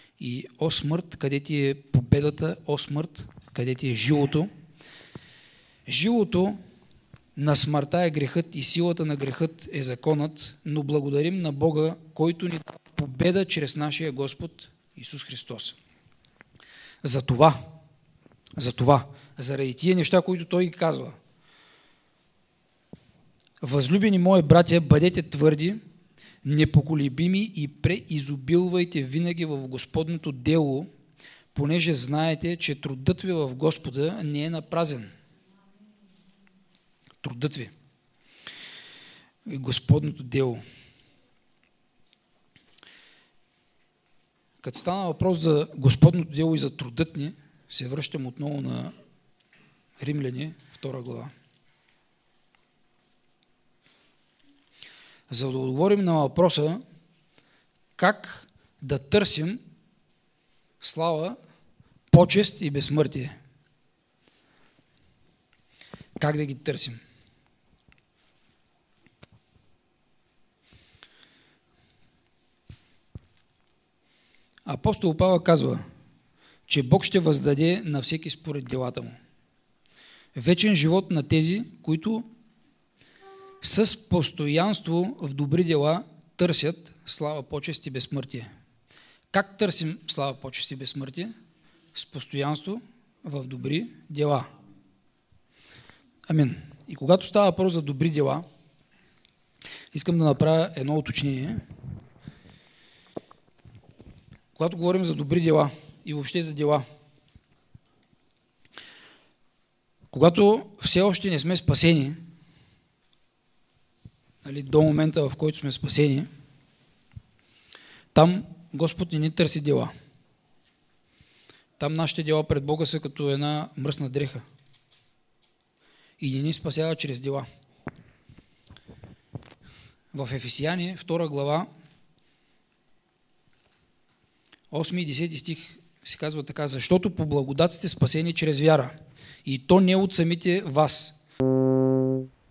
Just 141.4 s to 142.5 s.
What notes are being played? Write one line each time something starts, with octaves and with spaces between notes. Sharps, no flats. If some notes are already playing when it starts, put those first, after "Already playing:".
Already playing: C3